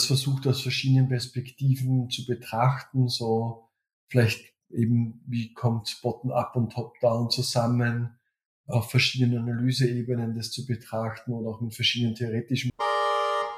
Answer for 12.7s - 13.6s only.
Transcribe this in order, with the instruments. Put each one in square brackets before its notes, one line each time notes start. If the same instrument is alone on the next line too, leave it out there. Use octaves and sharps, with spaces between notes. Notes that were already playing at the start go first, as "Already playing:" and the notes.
[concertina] G#4 A#4 D5 A#5 C6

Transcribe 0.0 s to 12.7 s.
versucht aus verschiedenen Perspektiven zu betrachten, so vielleicht eben, wie kommt Bottom-up und Top-down zusammen, auf verschiedenen Analyseebenen das zu betrachten und auch mit verschiedenen theoretischen